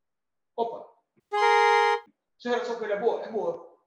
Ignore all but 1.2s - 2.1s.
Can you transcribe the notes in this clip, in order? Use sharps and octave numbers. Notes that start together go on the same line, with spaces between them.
G#4 A#4 C6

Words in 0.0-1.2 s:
Opa,